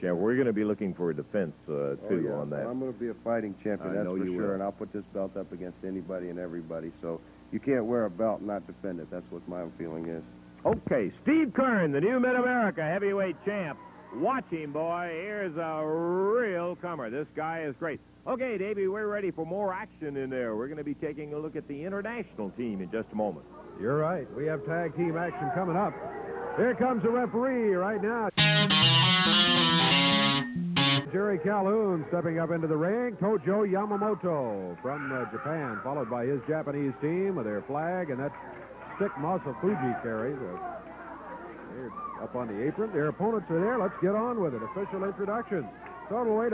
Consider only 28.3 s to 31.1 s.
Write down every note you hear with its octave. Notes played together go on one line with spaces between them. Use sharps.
D#3 G#3
G3
D#3
C3 E3
F3 F#3
E3 G#3
F3
B3
F3
E3
F3
C3
C#3 F3
G#3
B3
F3
C#3 D4